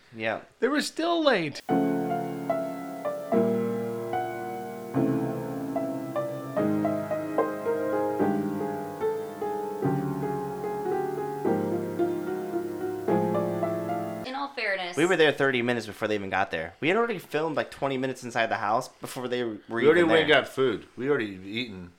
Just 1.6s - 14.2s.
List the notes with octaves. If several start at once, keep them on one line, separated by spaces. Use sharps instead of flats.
C#2 C#3 F3 A3 F#5
F5
E5
D5
A#2 G3 A#3 E5
F#5
C#2 C3 E3 A3
E5
D5
G#2 D#3 G#3 D#5
E5
D#5
C5
A#4
G#4
G2 D#3 G#3 G4
G#4
A4
G#4
D2 C#3 F#3 G4
G#4
G#4
F#4
G4
G#4
G#2 F3 A#3 G4
F4
F4
F#4
F4
F#4
A2 F3 G#3 G#4
D5
E5
F5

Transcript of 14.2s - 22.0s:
In all fairness, we were there 30 minutes before they even got there. We had already filmed like 20 minutes inside the house before they were We already even went and there. got food. We already eaten.